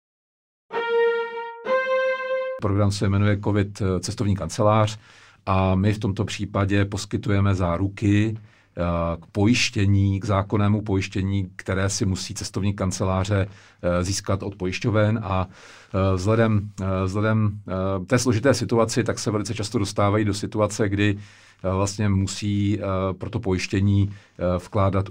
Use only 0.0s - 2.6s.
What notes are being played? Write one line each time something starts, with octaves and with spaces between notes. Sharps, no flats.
A#4
C5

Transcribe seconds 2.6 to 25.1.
program se jmenuje COVID eh, cestovní kancelář a my v tomto případě poskytujeme záruky k pojištění, k zákonnému pojištění, které si musí cestovní kanceláře získat od pojišťoven a Eh, vzhledem, eh, vzhledem eh, té složité situaci, tak se velice často dostávají do situace, kdy vlastně musí pro to pojištění vkládat